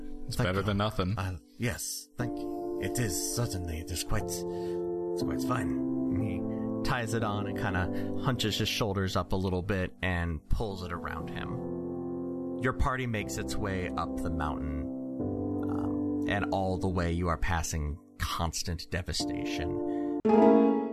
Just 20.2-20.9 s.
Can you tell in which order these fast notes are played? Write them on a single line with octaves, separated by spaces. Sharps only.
A3 G#4 A#3 E4 C#4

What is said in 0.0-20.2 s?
it's Thank better you. than nothing. Uh, yes, thank you. It is certainly. It is quite. It's quite fine. He ties it on and kind of hunches his shoulders up a little bit and pulls it around him. Your party makes its way up the mountain, um, and all the way you are passing constant devastation.